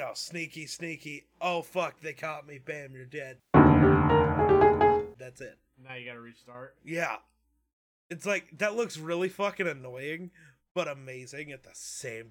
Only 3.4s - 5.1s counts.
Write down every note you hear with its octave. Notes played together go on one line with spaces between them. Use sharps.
F1 D#2 D3 F#4
G4
A#4
G#4
G4
G#4
G#4